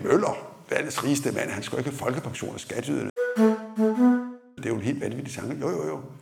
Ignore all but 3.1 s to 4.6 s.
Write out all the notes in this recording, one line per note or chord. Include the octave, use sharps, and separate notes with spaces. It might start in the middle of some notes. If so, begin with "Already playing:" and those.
B4
A3
A3
B3